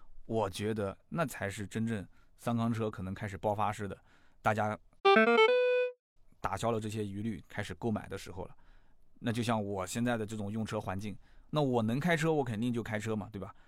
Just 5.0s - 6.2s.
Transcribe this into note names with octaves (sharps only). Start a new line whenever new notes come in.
G4
A3
A#3
A4
B4